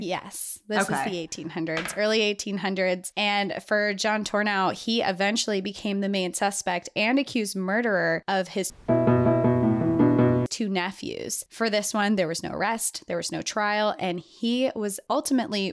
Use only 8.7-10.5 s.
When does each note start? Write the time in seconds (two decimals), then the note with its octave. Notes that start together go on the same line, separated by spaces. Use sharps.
8.88 B2 E4
9.07 B2
9.25 B2 E4
9.44 B2
9.62 A2
9.81 E3
9.99 B2 D4
10.18 B2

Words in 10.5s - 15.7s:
two nephews. For this one, there was no arrest, there was no trial, and he was ultimately